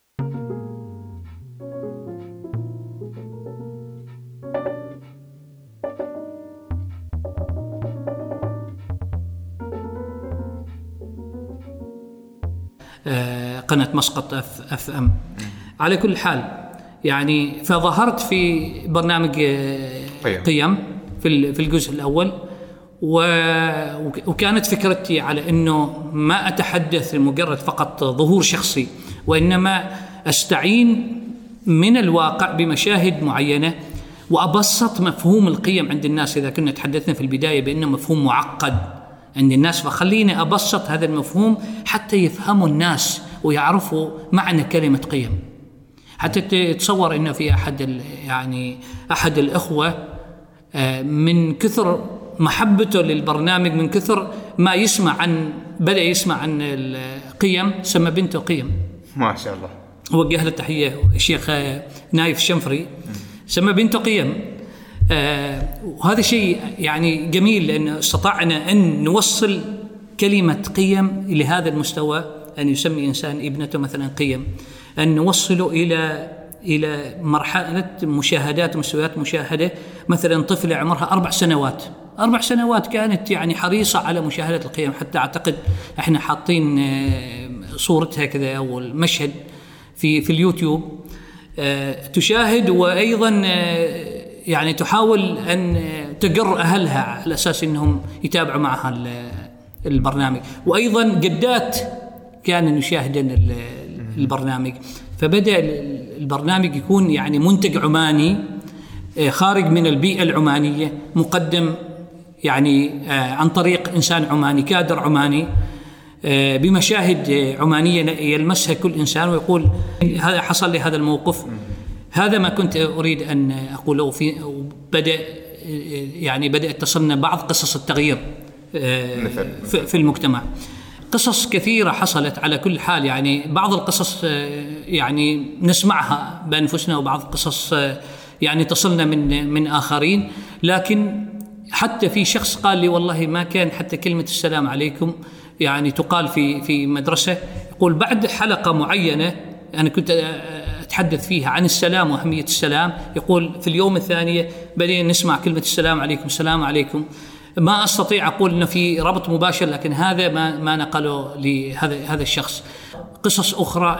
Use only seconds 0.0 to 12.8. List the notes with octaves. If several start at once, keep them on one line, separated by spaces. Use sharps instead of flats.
C#3 A#3 A#4
A#3 A#4
B2
G#3 G#4
A2
A#2
G#2
G2
F2
E2
F2
C3
B2
C#4 C#5
C#4 C#5
G#3 G#4
A2 F3 F4
G#2
A2
E4
A#2 D#3 D#4
G#3 G#4
A3 A4
A#4
B2 A4
A#3 A#4
C3 C#4 C#5
D4 D5
B2 D4 D5
C3
C#3
D3
C#3
A2
G#2 D4 D5
D4 D5
D#4 D#5
F2
F#2
F2
E2
E2
F2 D4 D5
F2 D#5
D4 D5
F2
D#4 D#5
A#2
A2 D#4 D#5
A#2 D4 D5
C#4 C#5
D4 D5
A2 D#4 D#5
D4 D5
A2 D4 D5
G#2
F#2
G2
F#2
F#2
F2
A#3 A#4
A3 A4
A#3 A#4
B3 B4
E2 B3 B4
C4 C5
F2
A#3 A#4
E2
A3 A4
A#3 A#4
B3 B4
F2
E2 C4 C5
F2 C#4 C#5
E2
A#3 A#4
F2